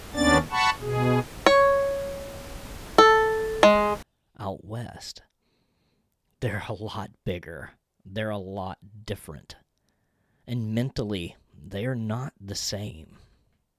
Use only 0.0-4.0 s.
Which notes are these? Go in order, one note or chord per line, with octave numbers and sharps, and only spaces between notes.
D#2 B3 C#4 D4 D5 A6
F#5 A5 B5 C#6
B2 G#4
C#5
A4
G#3